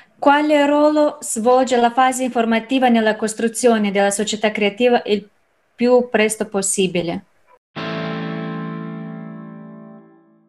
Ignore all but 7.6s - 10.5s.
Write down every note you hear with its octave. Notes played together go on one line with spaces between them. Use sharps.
E3 G3 A3 C4 C#4 E4